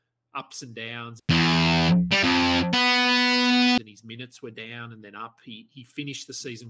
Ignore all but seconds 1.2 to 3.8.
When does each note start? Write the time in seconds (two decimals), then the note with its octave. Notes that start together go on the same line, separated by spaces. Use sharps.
1.29 E2
2.11 G3
2.23 F2
2.73 B3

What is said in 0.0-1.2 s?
ups and downs,